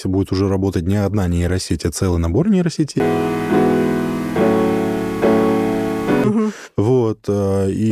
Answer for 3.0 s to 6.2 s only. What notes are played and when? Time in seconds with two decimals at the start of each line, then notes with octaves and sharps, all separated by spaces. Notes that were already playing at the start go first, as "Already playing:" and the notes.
Already playing: G#2 E3 G#3 B3 F#4
3.49 G#2 E3 G#3 B3 F#4
4.36 A2 F#3 A3 C#4
5.22 A2 F#3 A3 C#4
6.07 C#3 F#3 B3 D4